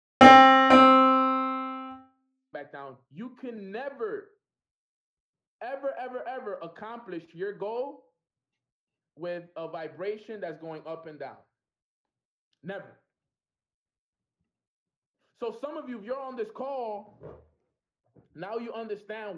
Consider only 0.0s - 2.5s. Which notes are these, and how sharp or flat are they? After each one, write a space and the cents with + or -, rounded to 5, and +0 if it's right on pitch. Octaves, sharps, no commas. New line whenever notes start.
C4 +20
C4 +5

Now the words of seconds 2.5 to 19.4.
back down. You can never, ever, ever, ever accomplish your goal with a vibration that's going up and down. Never. So some of you, if you're on this call, now you understand